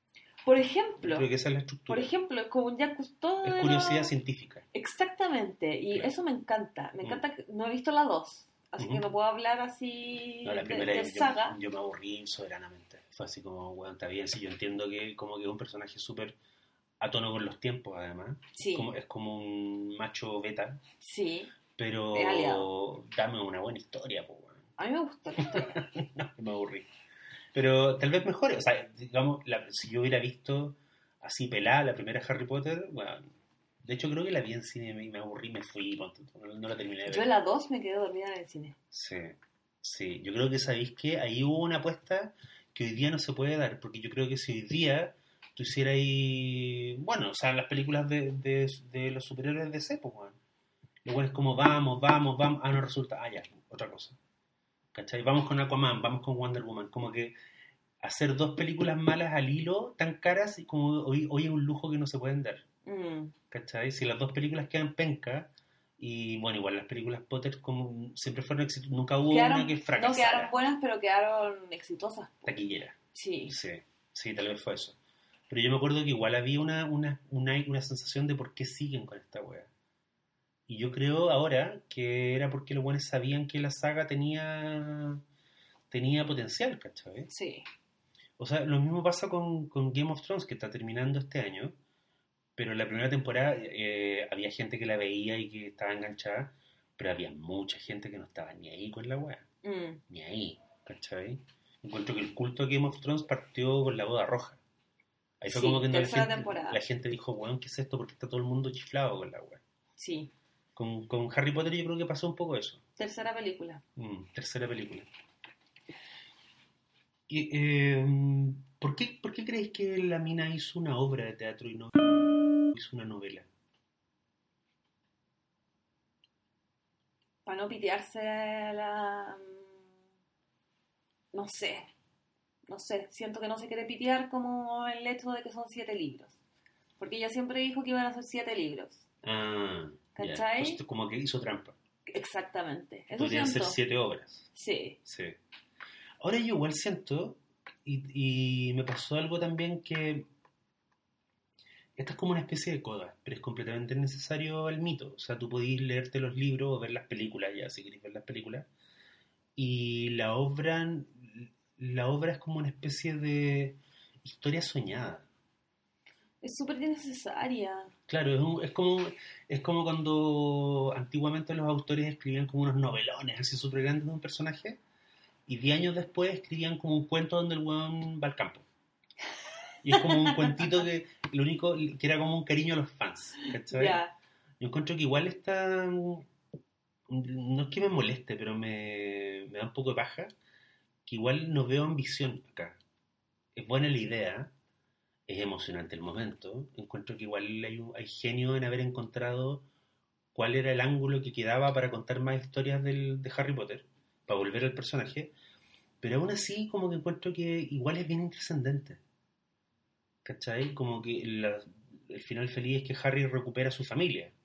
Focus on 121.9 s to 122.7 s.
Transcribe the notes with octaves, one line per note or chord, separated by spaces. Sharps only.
D4 D#5